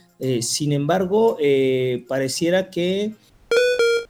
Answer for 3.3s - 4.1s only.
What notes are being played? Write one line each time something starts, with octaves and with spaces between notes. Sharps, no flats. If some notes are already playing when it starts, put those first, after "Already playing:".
A#4
B4
A#4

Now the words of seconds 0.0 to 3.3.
Eh, sin embargo, pareciera que